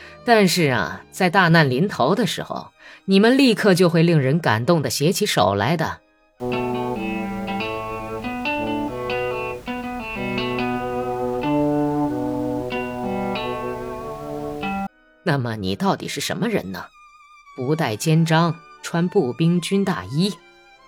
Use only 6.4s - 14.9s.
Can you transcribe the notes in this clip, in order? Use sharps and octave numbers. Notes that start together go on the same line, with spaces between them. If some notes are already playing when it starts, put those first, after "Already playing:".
Already playing: B2
A3
A3
A2 G3
A2
G3
A3
B3
D4
A2
D4
B2 A3
B3
A3
B3
B3
A3
B2 G3
A3
B3
B2
D3 D4
B2
B2 B3
G3
A3
D3
G3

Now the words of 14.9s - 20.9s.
那么你到底是什么人呢？不带肩章，穿步兵军大衣。